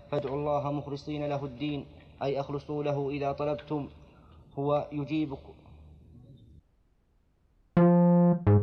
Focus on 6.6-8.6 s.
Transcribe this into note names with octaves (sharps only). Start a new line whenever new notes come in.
F3
G#2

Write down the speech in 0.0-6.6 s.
فادعوا الله مخلصين له الدين أي أخلصوا له إذا طلبتم. هو يجيبكم